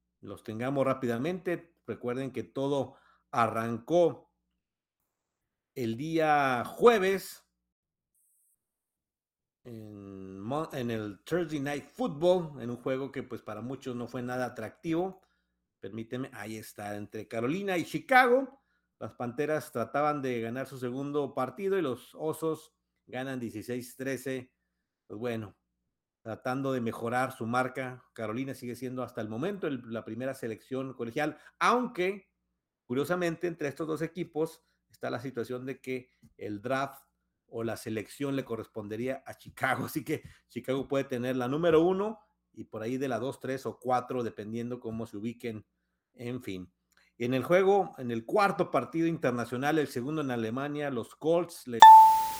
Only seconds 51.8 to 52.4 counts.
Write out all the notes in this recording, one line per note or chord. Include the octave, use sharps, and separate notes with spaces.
A5